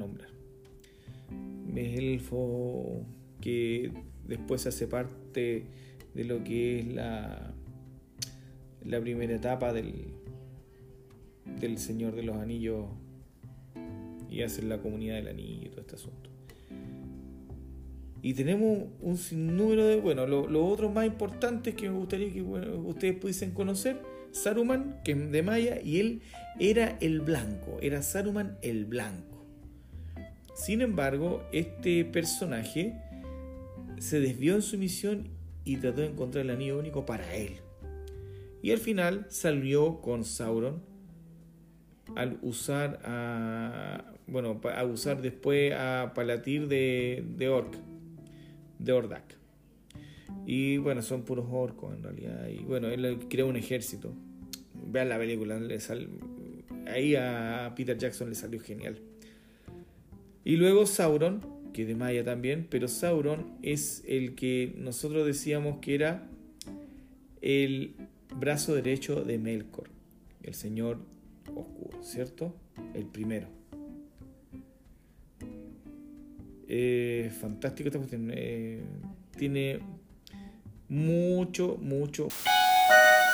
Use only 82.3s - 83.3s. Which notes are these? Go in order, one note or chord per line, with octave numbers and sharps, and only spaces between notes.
F#5 G#5
D#5 F#6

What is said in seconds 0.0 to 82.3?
nombrar. Elfo que después hace parte de lo que es la, la primera etapa del, del Señor de los Anillos y hacer la comunidad del anillo y todo este asunto. Y tenemos un sinnúmero de, bueno, los lo otros más importantes que me gustaría que ustedes pudiesen conocer, Saruman, que es de Maya, y él era el blanco, era Saruman el blanco. Sin embargo, este personaje se desvió en su misión y trató de encontrar el anillo único para él. Y al final salió con Sauron al usar a. Bueno, a usar después a Palatir de, de Orc, de Ordak. Y bueno, son puros orcos en realidad. Y bueno, él creó un ejército. Vean la película, le ahí a Peter Jackson le salió genial. Y luego Sauron, que de Maya también, pero Sauron es el que nosotros decíamos que era el brazo derecho de Melkor, el señor oscuro, ¿cierto? El primero. Eh, fantástico esta cuestión. Eh, tiene mucho, mucho,